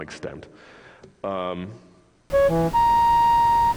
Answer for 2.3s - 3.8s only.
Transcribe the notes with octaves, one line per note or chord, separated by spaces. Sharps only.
C#5
E3
A#5